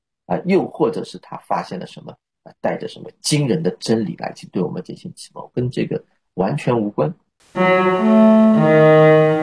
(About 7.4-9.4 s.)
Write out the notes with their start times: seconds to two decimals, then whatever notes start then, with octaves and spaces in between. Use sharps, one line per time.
7.56 F#3
7.96 A3
8.56 D#3